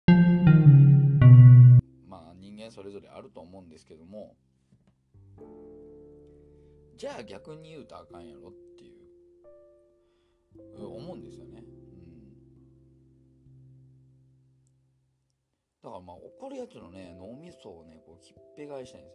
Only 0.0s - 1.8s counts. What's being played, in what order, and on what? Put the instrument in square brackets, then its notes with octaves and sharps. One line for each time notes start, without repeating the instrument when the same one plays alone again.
[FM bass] F3
D#3
C#3
B2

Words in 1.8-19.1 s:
まあ人間それぞれあると思うんですけどもじゃあ逆に言うとあかんやろっていう。思うんですよね。うん、だからまあ怒るやつのね脳みそをねこうひっぺ返したいんです。